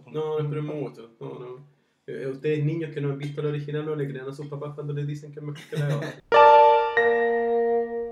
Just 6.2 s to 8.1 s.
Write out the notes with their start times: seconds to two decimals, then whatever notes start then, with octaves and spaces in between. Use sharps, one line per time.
6.32 A#4 D5 A5
6.97 A#3 A#6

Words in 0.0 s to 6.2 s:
No, no esperen mucho. No, no. Eh, ustedes, niños que no han visto la original, no le crean a sus papás cuando les dicen que es mejor que la otra.